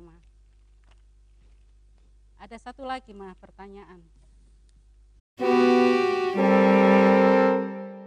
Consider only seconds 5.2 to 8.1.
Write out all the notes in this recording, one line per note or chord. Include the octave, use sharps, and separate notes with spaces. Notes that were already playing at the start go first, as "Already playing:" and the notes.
B3 F#4 G4
G3 C4 A4 A#4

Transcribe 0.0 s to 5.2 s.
Ma. Ada satu lagi, Ma, pertanyaan.